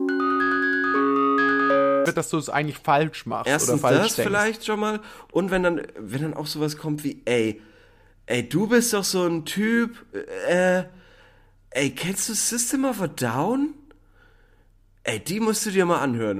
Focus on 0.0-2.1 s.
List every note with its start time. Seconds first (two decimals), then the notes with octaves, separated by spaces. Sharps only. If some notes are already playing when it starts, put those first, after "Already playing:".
Already playing: C#4 F#4
0.09 F#6
0.20 D#6
0.30 F#6
0.40 G#6
0.52 F#6
0.62 G#6
0.73 F#6
0.84 D#6
0.94 C#4 G#4 C#6
1.16 D#6
1.38 G#6
1.49 F#6
1.59 D#6
1.70 C#5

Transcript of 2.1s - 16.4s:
wird, dass du es eigentlich falsch machst Erstens oder falsch das denkst. vielleicht schon mal. Und wenn dann, wenn dann auch sowas kommt wie, ey, ey, du bist doch so ein Typ, äh, ey, kennst du System of a Down? Ey, die musst du dir mal anhören.